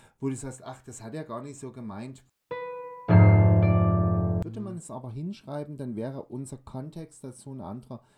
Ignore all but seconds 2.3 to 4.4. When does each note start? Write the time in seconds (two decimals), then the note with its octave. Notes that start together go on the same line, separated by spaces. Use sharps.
2.51 B4
3.08 F1 F2 G#2 C7
3.62 D5